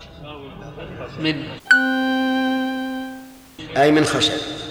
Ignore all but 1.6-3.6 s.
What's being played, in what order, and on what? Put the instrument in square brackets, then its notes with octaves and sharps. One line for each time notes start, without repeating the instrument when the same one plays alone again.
[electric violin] C4 G5 [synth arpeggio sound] F#6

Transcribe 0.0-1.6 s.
من.